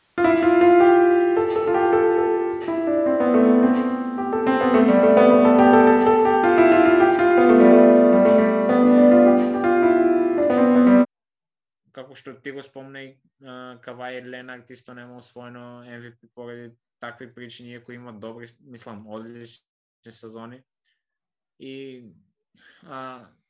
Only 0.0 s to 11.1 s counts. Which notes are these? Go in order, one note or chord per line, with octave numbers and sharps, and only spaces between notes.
F4
E4
F4
F4
G4
A4
A4
F4
G4
A4
A4
E4
D4
C4
B3
A3
C4
G4
A4
C4
B3
A3
G3
A3
B3
B3
A4
G4
A4
A4
A4
G4
F4
E4
F4
F4
G4
F4
B3
A3
G3
A3
G3
A3
G3
B3
D4
D4
F4
G4
G4
F4
E4
D4
B3
C4
B3
G3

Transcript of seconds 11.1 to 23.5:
како што ти го спомна Кавај Ленард исто нема освоено MVP поради такви причини, иако има добри, мислам, одлични сезони. И а,